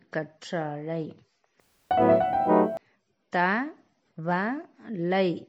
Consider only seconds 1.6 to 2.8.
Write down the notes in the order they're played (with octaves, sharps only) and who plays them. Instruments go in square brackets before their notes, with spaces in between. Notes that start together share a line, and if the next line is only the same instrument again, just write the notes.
[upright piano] F#5
[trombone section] A2 F#3 B3 E4 [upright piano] E5
[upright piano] E5
F#5
G5
[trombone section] F#3 A3 D#4 G4 B4